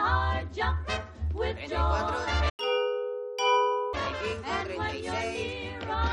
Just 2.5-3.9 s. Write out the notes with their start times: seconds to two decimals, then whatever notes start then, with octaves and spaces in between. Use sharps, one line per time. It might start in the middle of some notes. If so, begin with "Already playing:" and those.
2.59 G#4 B4 G5 A#5
3.38 G#4 B4 G5 B5